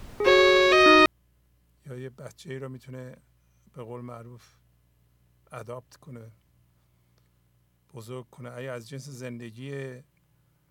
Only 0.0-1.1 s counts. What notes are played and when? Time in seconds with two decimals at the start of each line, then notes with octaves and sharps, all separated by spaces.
0.20 G#4
0.26 F#4 C#5
0.71 F#4 D#5
0.86 D#4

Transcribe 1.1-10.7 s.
یا یه بچه ای رو می‌تونه به قول معروف اداپت کنه. بزرگ کنه. اگه از جنس زندگی